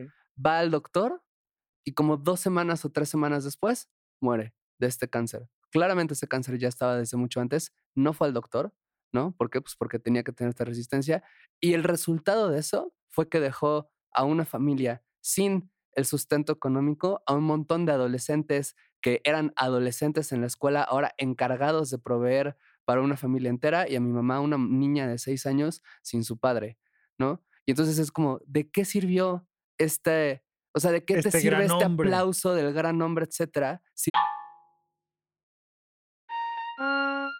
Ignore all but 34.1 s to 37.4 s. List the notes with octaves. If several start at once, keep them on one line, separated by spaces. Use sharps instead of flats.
G#5 A5 B5 C#6 D6 A6
A#5
C#4 F6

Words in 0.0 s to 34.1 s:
Va al doctor y como dos semanas o tres semanas después, muere de este cáncer. Claramente ese cáncer ya estaba desde mucho antes, no fue al doctor, ¿no? ¿Por qué? Pues porque tenía que tener esta resistencia. Y el resultado de eso fue que dejó a una familia sin el sustento económico a un montón de adolescentes que eran adolescentes en la escuela, ahora encargados de proveer para una familia entera y a mi mamá, una niña de seis años, sin su padre, ¿no? Y entonces es como, ¿de qué sirvió este, o sea, ¿de qué te este sirve este aplauso del gran hombre, etcétera, si